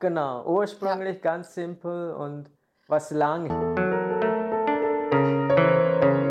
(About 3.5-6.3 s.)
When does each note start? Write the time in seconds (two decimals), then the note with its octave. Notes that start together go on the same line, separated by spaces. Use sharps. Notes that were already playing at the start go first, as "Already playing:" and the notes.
Already playing: E2 A4
3.61 A4
3.77 F#3
3.92 A#4
4.11 A4
4.22 A3 A#4
4.52 A4
4.67 D4
4.82 A4
5.11 C#3 A#4
5.50 C#5
5.57 E3 C5
6.02 C#3 C#5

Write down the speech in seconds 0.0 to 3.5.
Genau, ursprünglich ganz simpel und was lang